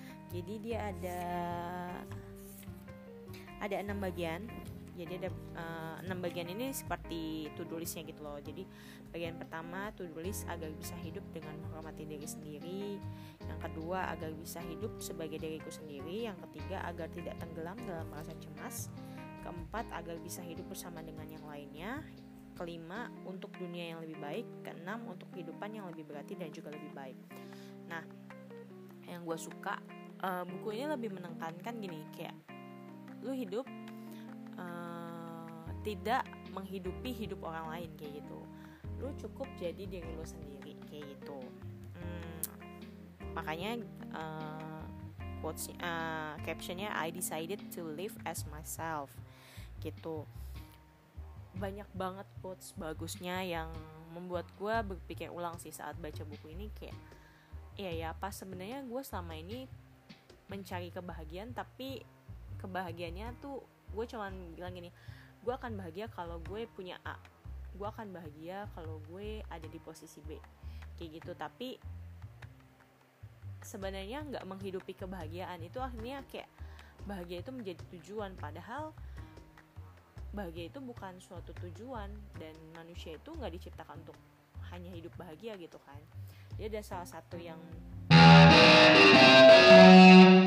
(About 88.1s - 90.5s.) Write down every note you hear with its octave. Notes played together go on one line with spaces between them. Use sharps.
E2
D#4 B4
D4 G4
C4 E5
F#4 E5
F#3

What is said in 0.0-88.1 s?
Jadi dia ada ada enam bagian jadi ada uh, enam bagian ini seperti to do listnya gitu loh. Jadi bagian pertama to do list agar bisa hidup dengan menghormati diri sendiri. Yang kedua agar bisa hidup sebagai diriku sendiri. Yang ketiga agar tidak tenggelam dalam merasa cemas. Keempat agar bisa hidup bersama dengan yang lainnya. Kelima untuk dunia yang lebih baik. Keenam untuk kehidupan yang lebih berarti dan juga lebih baik. Nah yang gue suka uh, buku ini lebih menekankan gini kayak lu hidup uh, tidak menghidupi hidup orang lain kayak gitu. Lu cukup jadi diri lu sendiri kayak gitu. Hmm, makanya uh, quotes uh, captionnya I decided to live as myself gitu. Banyak banget quotes bagusnya yang membuat gue berpikir ulang sih saat baca buku ini kayak iya ya apa sebenarnya gue selama ini mencari kebahagiaan tapi kebahagiaannya tuh gue cuman bilang gini gue akan bahagia kalau gue punya A. Gue akan bahagia kalau gue ada di posisi B. Kayak gitu. Tapi sebenarnya nggak menghidupi kebahagiaan itu akhirnya kayak bahagia itu menjadi tujuan. Padahal bahagia itu bukan suatu tujuan dan manusia itu nggak diciptakan untuk hanya hidup bahagia gitu kan. Dia ada salah satu yang